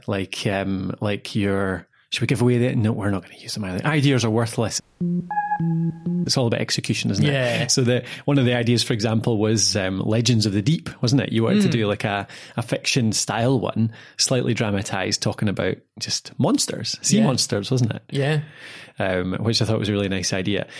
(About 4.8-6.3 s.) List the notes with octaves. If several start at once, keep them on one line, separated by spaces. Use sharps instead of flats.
F3
G#5
E3
F3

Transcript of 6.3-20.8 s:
It's all about execution, isn't it? Yeah. it? So the one of the ideas, for example, was um, Legends of the Deep, wasn't it? You wanted to Mm. do like a, a fiction style one, slightly dramatized, talking about just monsters, sea Yeah. monsters, wasn't it? Yeah. um, which I thought was a really nice idea.